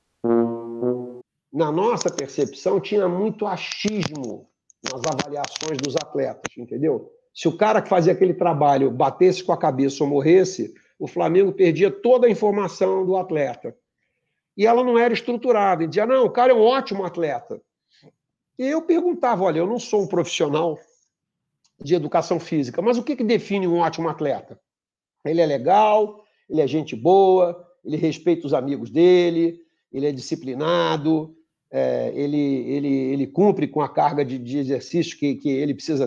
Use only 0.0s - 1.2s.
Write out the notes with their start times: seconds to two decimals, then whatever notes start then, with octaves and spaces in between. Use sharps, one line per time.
0.24 A#2
0.82 B2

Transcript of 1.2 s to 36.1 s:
na nossa percepção, tinha muito achismo nas avaliações dos atletas, entendeu? Se o cara que fazia aquele trabalho batesse com a cabeça ou morresse, o Flamengo perdia toda a informação do atleta. E ela não era estruturada. E dizia, não, o cara é um ótimo atleta. E eu perguntava, olha, eu não sou um profissional de educação física, mas o que, que define um ótimo atleta? Ele é legal, ele é gente boa, ele respeita os amigos dele, ele é disciplinado, é, ele, ele, ele cumpre com a carga de, de exercício que, que ele precisa